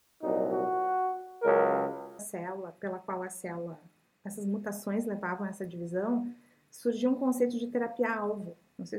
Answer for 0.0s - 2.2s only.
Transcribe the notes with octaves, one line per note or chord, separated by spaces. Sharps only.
C2 A#2 F#3 D#4
F#4
C#2 C#3 F#3 A#4